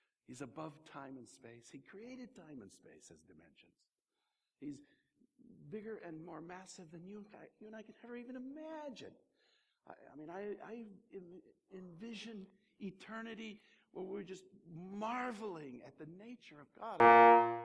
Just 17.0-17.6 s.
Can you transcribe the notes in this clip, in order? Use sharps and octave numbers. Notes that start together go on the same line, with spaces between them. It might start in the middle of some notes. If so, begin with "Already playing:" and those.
Already playing: A#2